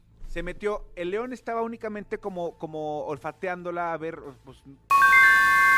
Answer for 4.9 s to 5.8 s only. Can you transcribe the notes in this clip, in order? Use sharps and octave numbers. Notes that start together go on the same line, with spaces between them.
C#6
G6
C7
A6